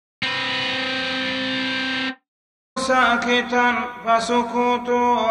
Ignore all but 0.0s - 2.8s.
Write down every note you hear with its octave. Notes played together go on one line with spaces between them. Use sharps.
C4 B4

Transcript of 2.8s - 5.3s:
ساكتا فسكوته